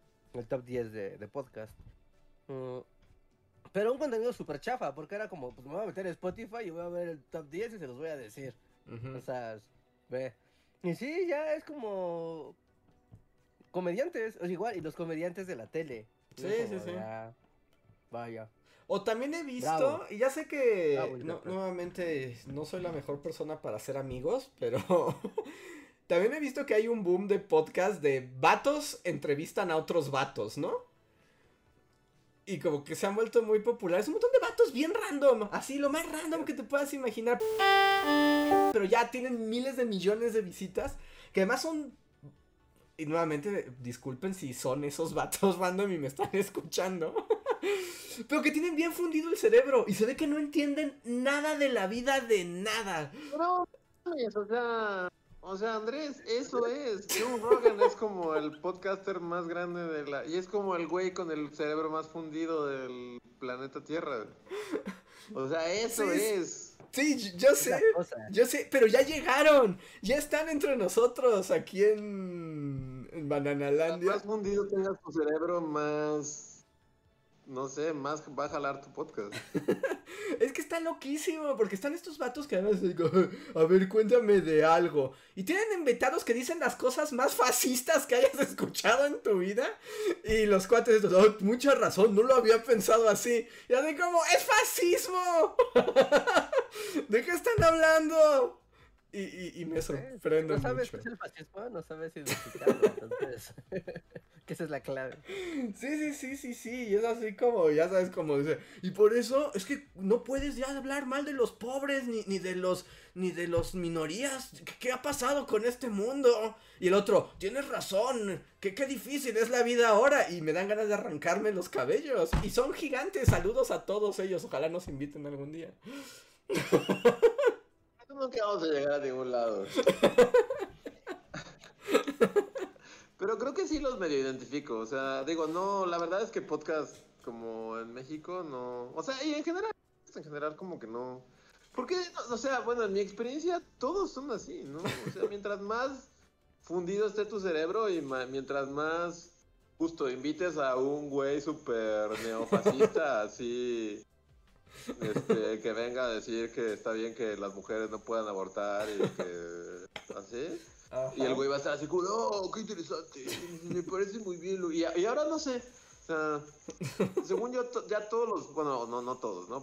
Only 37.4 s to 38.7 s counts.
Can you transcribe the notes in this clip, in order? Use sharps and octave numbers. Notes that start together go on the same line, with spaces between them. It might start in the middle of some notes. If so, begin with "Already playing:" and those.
Already playing: A4
G4
D4
G4